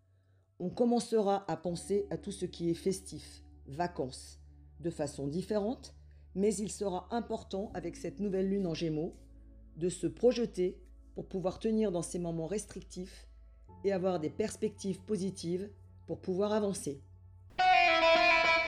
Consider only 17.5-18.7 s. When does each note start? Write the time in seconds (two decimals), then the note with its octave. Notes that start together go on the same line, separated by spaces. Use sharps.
17.59 F#4
17.73 F4
17.88 E4
18.02 E4
18.16 F4
18.30 E4
18.45 E4